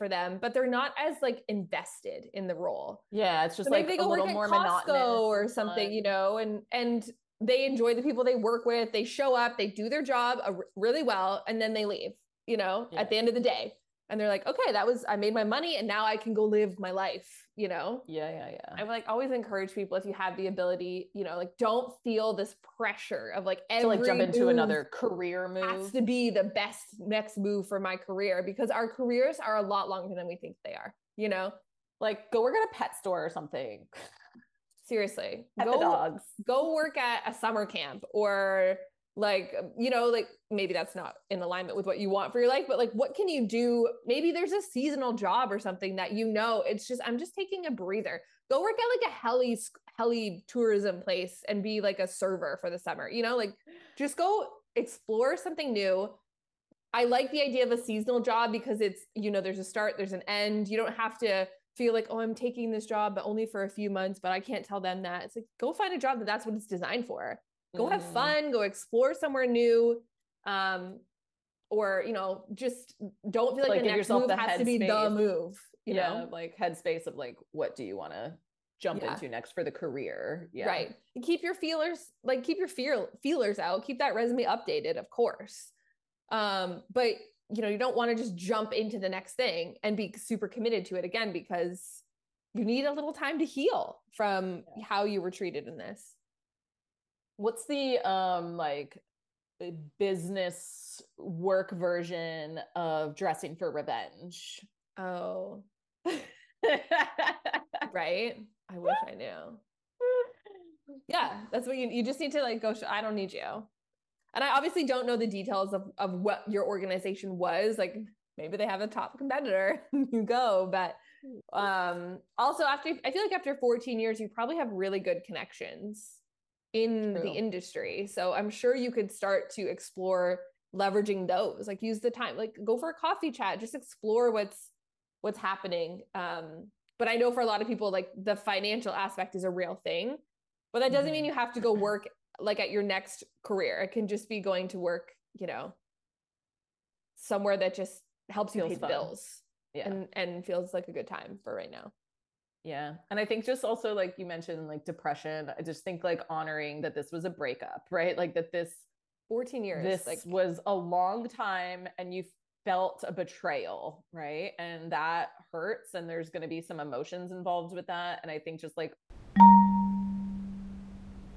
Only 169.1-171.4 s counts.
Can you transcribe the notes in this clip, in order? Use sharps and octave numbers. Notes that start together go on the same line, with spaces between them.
G3 A#5